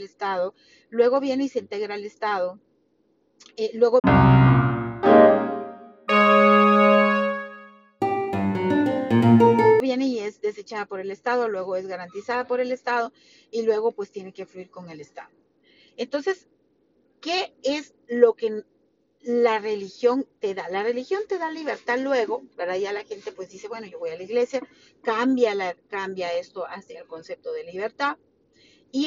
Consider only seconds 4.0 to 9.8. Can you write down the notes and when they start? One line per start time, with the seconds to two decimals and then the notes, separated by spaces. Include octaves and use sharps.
4.04 C2 F#2
4.46 A#2
5.03 G#3 A#3 C#4 D#4 G4
6.09 G#3 C#5 D#6
8.02 G4
8.33 G2
8.55 F#3
8.70 D4
8.86 C4
9.10 A#2
9.22 A#2
9.40 A#4
9.59 A4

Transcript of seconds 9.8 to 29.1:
viene y es desechada por el Estado, luego es garantizada por el Estado y luego pues tiene que fluir con el Estado. Entonces, ¿qué es lo que la religión te da? La religión te da libertad luego, ¿verdad? Ya la gente pues dice, bueno, yo voy a la iglesia, cambia, la, cambia esto hacia el concepto de libertad y